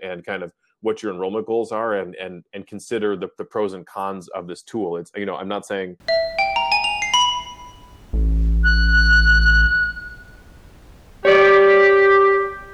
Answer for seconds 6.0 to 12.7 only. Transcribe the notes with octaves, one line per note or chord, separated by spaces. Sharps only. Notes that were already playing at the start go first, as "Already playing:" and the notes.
E5
G5
A#5
G#5
F7
C7
B5
A1
F#6
G4 C#5 D5